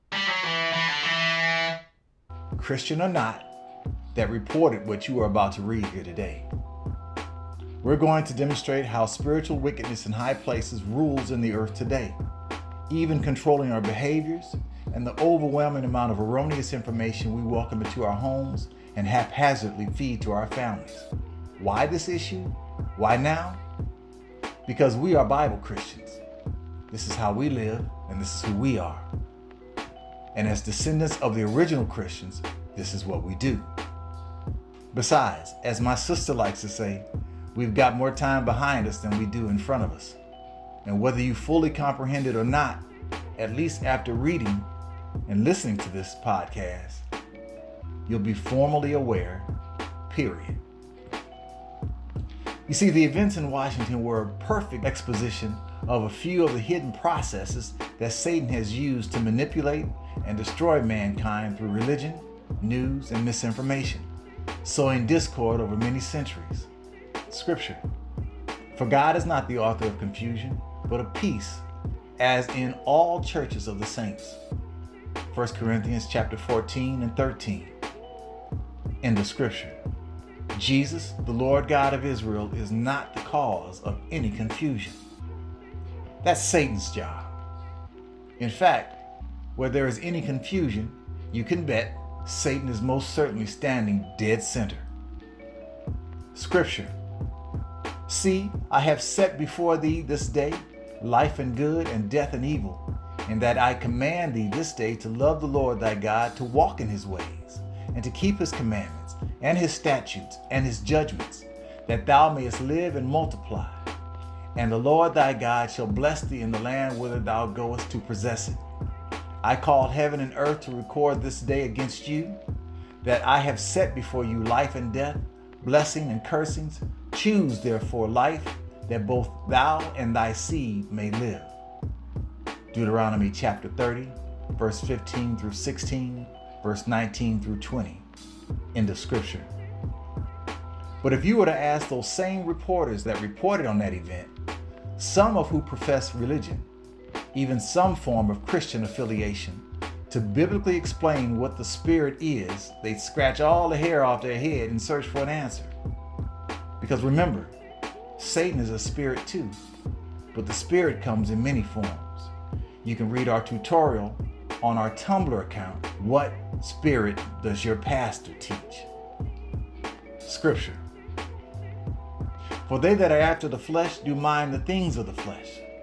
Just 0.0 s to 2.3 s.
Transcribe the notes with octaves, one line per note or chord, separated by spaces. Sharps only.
G3
F#3
E3
E3
D3
E3